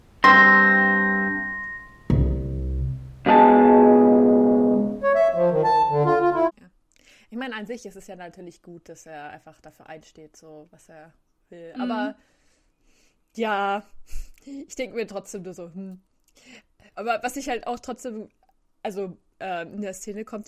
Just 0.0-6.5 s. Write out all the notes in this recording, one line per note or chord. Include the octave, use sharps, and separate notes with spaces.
G2 C4 C6 A#6
C2
C#2 B2 G#3 G#4 G#5 A5
C#5
E5
F3
D#3
A5
D3
F4
F4
E4